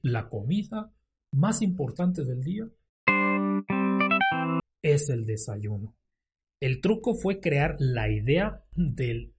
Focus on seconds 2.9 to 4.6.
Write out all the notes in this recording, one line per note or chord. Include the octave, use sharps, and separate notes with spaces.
G3 D4 C5
G3 C4
D5
E5
G5
E3 C4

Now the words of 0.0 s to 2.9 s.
la comida más importante del día